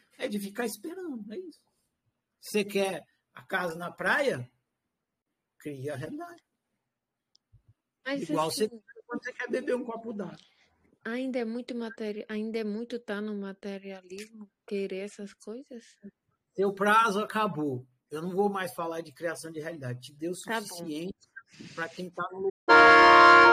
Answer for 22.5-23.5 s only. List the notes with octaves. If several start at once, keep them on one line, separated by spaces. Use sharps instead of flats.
D#4 F4 A#4 C#5 C6 F6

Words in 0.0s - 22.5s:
é de ficar esperando, é isso. Você quer a casa na praia? Cria a realidade. Mas Igual você assim, quando você quer beber um copo d'água. ainda é muito materi... ainda é muito tá no materialismo querer essas coisas? Seu prazo acabou. Eu não vou mais falar de criação de realidade. Te deu o Tá suficiente para quem está